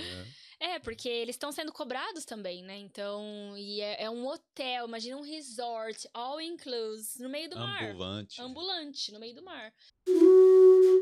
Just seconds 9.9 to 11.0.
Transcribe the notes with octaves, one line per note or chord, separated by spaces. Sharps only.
F#4
E4
F#4
F#4